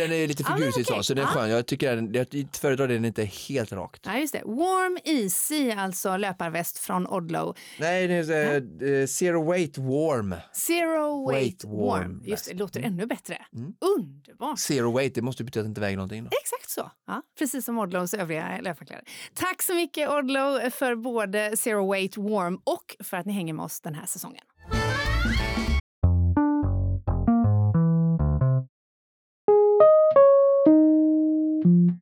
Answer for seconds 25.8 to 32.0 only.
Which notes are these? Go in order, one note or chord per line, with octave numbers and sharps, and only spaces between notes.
F2
D4
F#1
F1
A#3
G#2
E3
D2
C3
G#4
D#5
C#5
D#4
F3